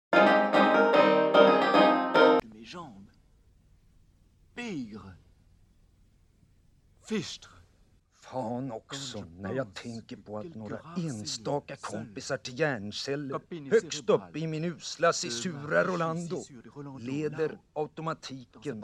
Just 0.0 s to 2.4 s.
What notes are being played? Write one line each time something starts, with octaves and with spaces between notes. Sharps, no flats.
G#3 C4 D#4 F4
G4
G#3 C4 D#4 G4
A#4
D#3 G3 C4 D#4
D#3 G3 C4 D#4 A#4
G#4
G4
F3 C4 D#4 G#4
F3 C4 D#4 A#4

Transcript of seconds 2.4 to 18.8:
de mes jambes. Bigre. Fichtre. Fan också, när jag tänker på att några enstaka kompisar till hjärnceller högst uppe i min usla cesura Rolando leder automatiken